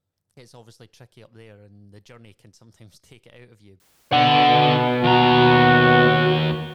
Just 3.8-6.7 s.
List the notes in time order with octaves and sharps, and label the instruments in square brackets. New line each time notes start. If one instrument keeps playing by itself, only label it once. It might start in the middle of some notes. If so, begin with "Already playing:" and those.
[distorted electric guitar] B2 F#5 [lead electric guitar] D3 D4
[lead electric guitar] D#2 A#5 [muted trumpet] F#4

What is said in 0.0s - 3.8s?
it's obviously tricky up there, and the journey can sometimes take it out of you.